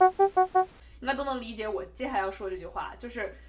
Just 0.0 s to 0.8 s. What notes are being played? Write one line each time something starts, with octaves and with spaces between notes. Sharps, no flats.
F#4
G4
F#4
F#4